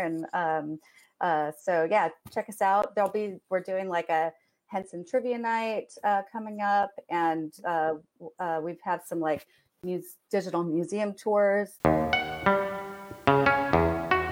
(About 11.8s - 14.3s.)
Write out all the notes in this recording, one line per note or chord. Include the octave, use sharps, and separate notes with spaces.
D#2
F#5
G3
C#3
C#4
E2
F#4